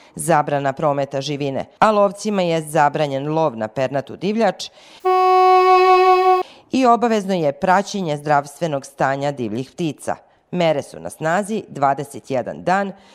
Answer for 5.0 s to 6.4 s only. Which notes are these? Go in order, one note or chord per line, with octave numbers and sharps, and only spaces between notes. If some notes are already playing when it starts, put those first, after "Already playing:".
F#4